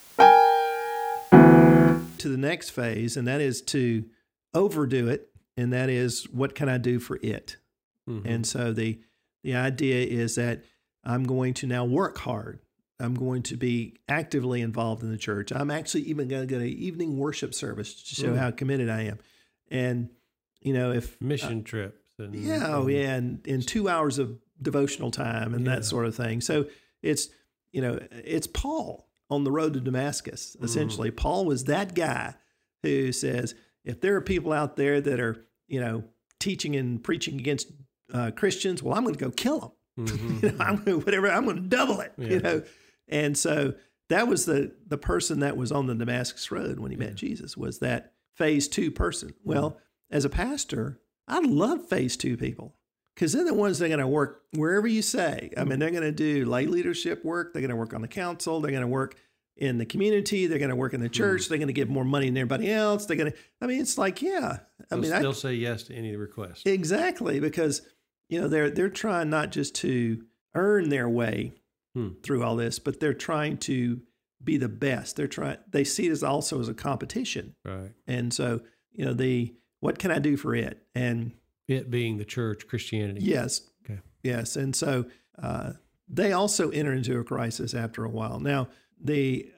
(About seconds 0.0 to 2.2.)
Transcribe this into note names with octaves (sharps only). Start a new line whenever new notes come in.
A#4 G5 G#5
D2 E3 B3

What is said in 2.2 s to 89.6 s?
to the next phase, and that is to overdo it. And that is, what can I do for it? Mhm. And so the the idea is that I'm going to now work hard. I'm going to be actively involved in the church. I'm actually even going to go to evening worship service to show Mm. how committed I am. And you know, if mission trips and yeah, oh and- yeah, and, and two hours of devotional time and Yeah. that sort of thing. So it's you know, it's Paul on the road to Damascus. Mm-hmm. Essentially, Paul was that guy who says, if there are people out there that are you know teaching and preaching against uh, Christians, well, I'm going to go kill them. Mhm. You know, I'm to whatever. I'm going to double it. Yeah. You know, and so that was the the person that was on the Damascus road when he met Jesus was that phase two person. Well, as a pastor, I love phase two people because they're the ones that are going to work wherever you say. I mean, they're going to do lay leadership work. They're going to work on the council. They're going to work in the community. They're going to work in the church. They're going to give more money than everybody else. They're going to. I mean, it's like yeah. I They'll, mean, I, they'll say yes to any request. Exactly, because you know they're they're trying not just to earn their way Hmm. through all this, but they're trying to be the best. They're trying. They see it as also as a competition, right. and so you know the what can I do for it? And It being the church, Christianity. yes, Okay. yes, and so uh, they also enter into a crisis after a while. Now the